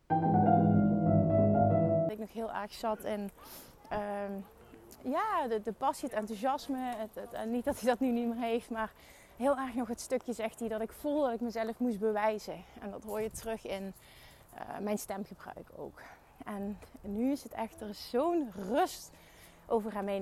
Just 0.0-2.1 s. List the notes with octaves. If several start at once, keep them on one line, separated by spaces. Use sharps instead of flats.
E3 G5
G#2 G5
F#5
E3 F5
G#2
G#1
E3
G#1 E5
G#1
E5
G#2
G#1 F5
E3 E5
E3 E5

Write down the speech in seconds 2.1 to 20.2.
ik nog heel erg zat in um, ja, de, passie, het enthousiasme. Het, het, en niet dat hij dat nu niet meer heeft, maar heel erg nog het stukje, zegt hij, dat ik voel dat ik mezelf moest bewijzen. En dat hoor je terug in uh, mijn stemgebruik ook. En nu is het echt, er zo'n rust over hem heen.